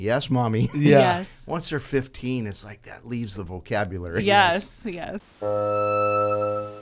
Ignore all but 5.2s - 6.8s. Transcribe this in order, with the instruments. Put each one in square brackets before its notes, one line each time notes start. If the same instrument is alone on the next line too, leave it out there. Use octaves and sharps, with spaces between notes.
[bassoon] G#2 [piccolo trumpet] E6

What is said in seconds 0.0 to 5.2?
Yes, mommy. Yes. Once they're 15, it's like that leaves the vocabulary. Yes. Yes.